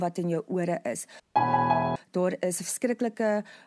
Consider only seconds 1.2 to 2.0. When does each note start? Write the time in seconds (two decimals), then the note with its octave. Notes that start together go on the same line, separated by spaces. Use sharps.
1.36 E1 E2 B2 G#5 B5
1.53 G#5 B5
1.70 E5 G#5